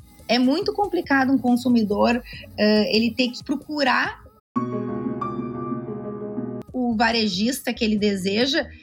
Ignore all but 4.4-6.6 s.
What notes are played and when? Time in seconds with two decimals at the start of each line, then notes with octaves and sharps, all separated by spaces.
4.56 B2 C#6
4.72 G#3
4.88 C#2
5.05 B2
5.21 C#2 D6
5.38 B2
5.54 C#2
5.71 B2
5.88 G#3
6.04 G#3
6.21 G#3
6.37 B2